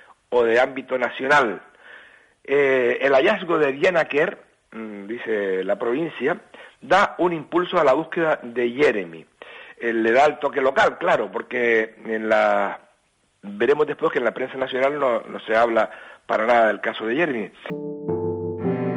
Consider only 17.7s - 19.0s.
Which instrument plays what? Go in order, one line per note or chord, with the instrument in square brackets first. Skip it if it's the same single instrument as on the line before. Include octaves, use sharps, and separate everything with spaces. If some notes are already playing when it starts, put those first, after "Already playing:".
Already playing: [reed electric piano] E3 G3 D4 A4
G2 E3 B3 F4 A4
[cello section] B2 D3 [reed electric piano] F3 C4 G4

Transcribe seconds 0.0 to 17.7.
o de ámbito nacional. Eh, el hallazgo de Diana Kerr, mm, dice la provincia, da un impulso a la búsqueda de Jeremy. Eh, le da el toque local, claro, porque veremos después que en la prensa nacional no, no se habla para nada del caso de Jeremy.